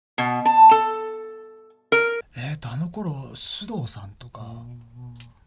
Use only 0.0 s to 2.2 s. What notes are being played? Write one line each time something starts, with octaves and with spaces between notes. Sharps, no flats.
B2
A5
A4
A#4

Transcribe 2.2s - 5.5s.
えっ、とあの頃須藤さんとか